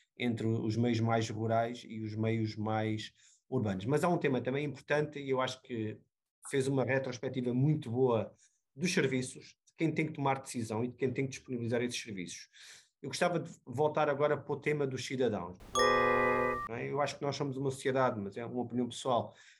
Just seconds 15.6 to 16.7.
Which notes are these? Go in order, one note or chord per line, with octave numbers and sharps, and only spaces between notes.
B2 G#4 B4 C5 D6 A#6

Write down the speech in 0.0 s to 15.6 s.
entre os meios mais rurais e os meios mais urbanos. Mas há um tema também importante e eu acho que fez uma retrospectiva muito boa dos serviços, quem tem que tomar decisão e de quem tem que disponibilizar esses serviços. Eu gostava de voltar agora para o tema dos cidadãos.